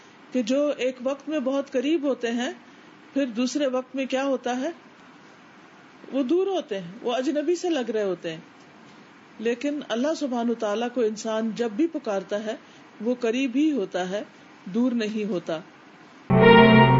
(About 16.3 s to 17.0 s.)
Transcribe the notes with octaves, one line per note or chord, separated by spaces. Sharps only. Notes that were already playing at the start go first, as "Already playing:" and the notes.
Already playing: C3 F#3 A3
A#4